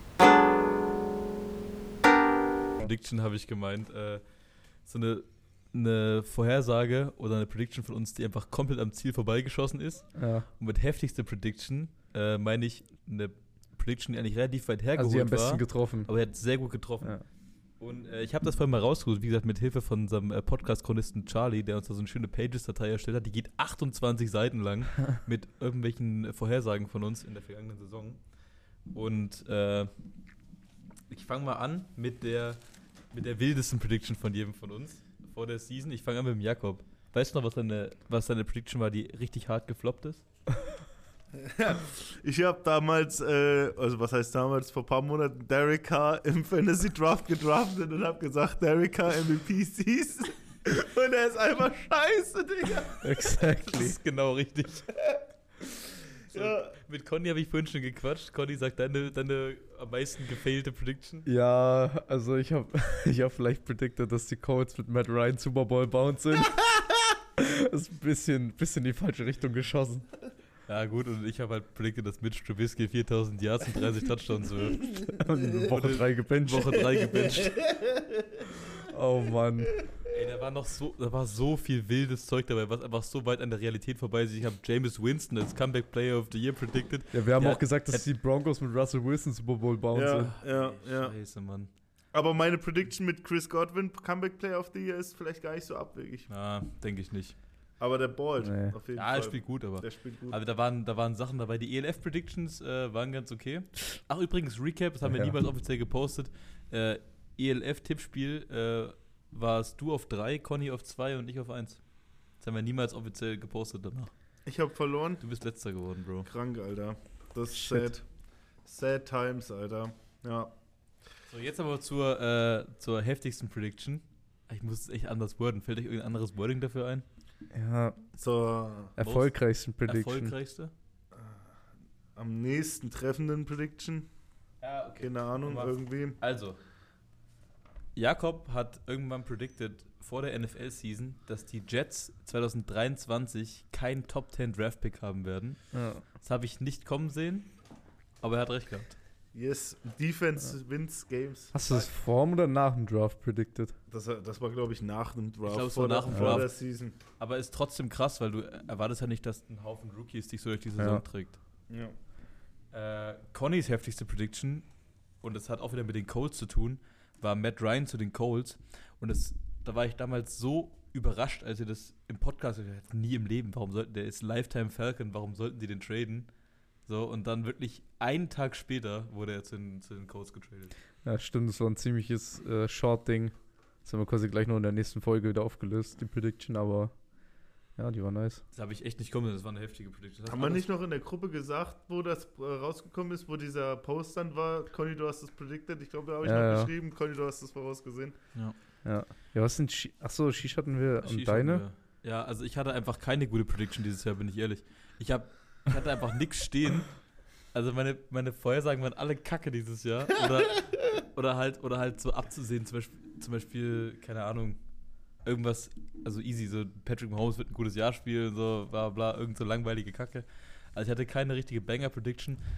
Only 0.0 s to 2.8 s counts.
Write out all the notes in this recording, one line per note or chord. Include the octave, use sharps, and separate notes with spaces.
F#3 G#3 B3 D4 A4
B3 D4 G4 A#4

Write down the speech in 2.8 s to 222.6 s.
Prediction habe ich gemeint, äh, so eine, eine Vorhersage oder eine Prediction von uns, die einfach komplett am Ziel vorbeigeschossen ist. Ja. Und mit heftigste Prediction äh, meine ich eine Prediction, die eigentlich relativ weit hergeholt Also die am besten war, getroffen. aber er hat sehr gut getroffen. Ja. Und äh, ich habe das vorhin mal rausgesucht, wie gesagt, mit Hilfe von unserem äh, Podcast-Chronisten Charlie, der uns da so eine schöne Pages-Datei erstellt hat. Die geht 28 Seiten lang mit irgendwelchen Vorhersagen von uns in der vergangenen Saison. Und äh, ich fange mal an mit der, mit der wildesten Prediction von jedem von uns vor der Season. Ich fange an mit dem Jakob. Weißt du noch, was deine, was deine Prediction war, die richtig hart gefloppt ist? Ich habe damals, äh, also was heißt damals, vor ein paar Monaten Derek Carr im Fantasy Draft gedraftet und habe gesagt, Derek Carr MVP Season. Und er ist einfach scheiße, Digga. Das Exactly. ist genau richtig. So, Ja. Mit Conny habe ich vorhin schon gequatscht. Conny sagt deine, deine am meisten gefailte Prediction. Ja, also ich habe ich hab vielleicht predicted, dass die Colts mit Matt Ryan Super Bowl bound sind. das ist ein bisschen, bisschen in die falsche Richtung geschossen. Ja, gut, und ich habe halt predicted, dass Mitch Trubisky 4000 Yards und 30 Touchdowns wirft. Woche 3 gebencht. Woche 3 gebencht. Oh Mann. Ey, da war noch so, da war so viel wildes Zeug dabei, was einfach so weit an der Realität vorbei ist. Ich habe Jameis Winston als Comeback Player of the Year predicted. Ja, wir haben Ja, auch gesagt, dass die Broncos mit Russell Wilson Super Bowl sind. Ja, ja, ja. Scheiße, Mann. Aber meine Prediction mit Chris Godwin, Comeback Player of the Year, ist vielleicht gar nicht so abwegig. Ah, denke ich nicht. Aber der ballt Nee. auf jeden Ja, Fall. er spielt gut, aber. Der spielt gut. Aber da waren, da waren Sachen dabei. Die ELF-Predictions äh, waren ganz okay. Ach, übrigens, Recap, das haben wir Ja. niemals offiziell gepostet. Äh, ELF-Tippspiel äh, warst du auf 3, Conny auf 2 und ich auf 1. Das haben wir niemals offiziell gepostet danach. Ich habe verloren. Du bist letzter geworden, Bro. Krank, Alter. Das ist Shit. sad. Sad times, Alter. Ja. So, jetzt aber zur, äh, zur heftigsten Prediction. Ich muss es echt anders worden. Fällt euch irgendein anderes Wording dafür ein? Ja, Zur erfolgreichsten Prediction. Erfolgreichste? am nächsten treffenden Prediction. Ja, okay. Keine Ahnung, irgendwie. Also, Jakob hat irgendwann predicted vor der NFL-Season, dass die Jets 2023 keinen Top 10 Draft-Pick haben werden. Ja. Das habe ich nicht kommen sehen, aber er hat recht gehabt. Yes, Defense wins Games. Hast du das vorm oder nach dem Draft predicted? Das, das war, glaube ich, nach dem Draft. glaub, es war vor nach dem vor Draft. der Season. Aber ist trotzdem krass, weil du erwartest ja nicht, dass ein Haufen Rookies dich so durch die Saison Ja. trägt. Ja. Äh, Connys heftigste Prediction, und das hat auch wieder mit den Colts zu tun, war Matt Ryan zu den Colts. Und das, da war ich damals so überrascht, als ihr das im Podcast gesagt nie im Leben, warum sollten, der ist Lifetime Falcon, warum sollten die den traden? So, und dann wirklich einen Tag später wurde er zu den, zu den Colts getradet. Ja, stimmt, das war ein ziemliches äh, Short-Ding. Das haben wir quasi gleich noch in der nächsten Folge wieder aufgelöst, die Prediction, aber ja, die war nice. Das habe ich echt nicht kommen, das war eine heftige Prediction. Das Haben wir nicht noch in der Gruppe gesagt, wo das äh, rausgekommen ist, wo dieser Post dann war? Conny, du hast das predicted. Ich glaube, da habe ich Ja, noch ja. geschrieben. Conny, du hast das vorausgesehen. Ja. Ja, ja was sind Shi Achso, Shish hatten wir Shish und deine? wir. Ja, also ich hatte einfach keine gute Prediction dieses Jahr, bin ich ehrlich. Ich, hab, ich hatte einfach nichts stehen. Also meine, meine Vorhersagen waren alle kacke dieses Jahr. Oder, oder, halt, oder halt so abzusehen, zum Beispiel, zum Beispiel, keine Ahnung, irgendwas, also easy, so Patrick Mahomes wird ein gutes Jahr spielen, so bla bla, irgend so langweilige Kacke. Also ich hatte keine richtige Banger-Prediction,